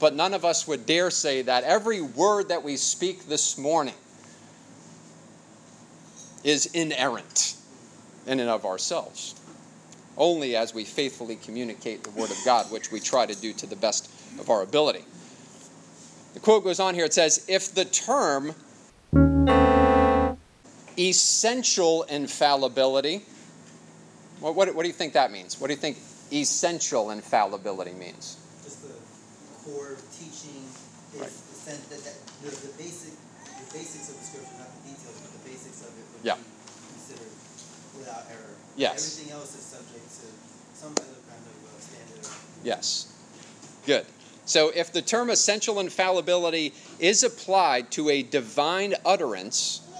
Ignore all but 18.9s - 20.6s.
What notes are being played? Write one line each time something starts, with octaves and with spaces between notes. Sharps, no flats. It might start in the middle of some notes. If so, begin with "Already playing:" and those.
D#2 C#4
A3 B3 C4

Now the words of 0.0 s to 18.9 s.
but none of us would dare say that every word that we speak this morning is inerrant in and of ourselves. Only as we faithfully communicate the Word of God, which we try to do to the best of our ability. The quote goes on here it says, If the term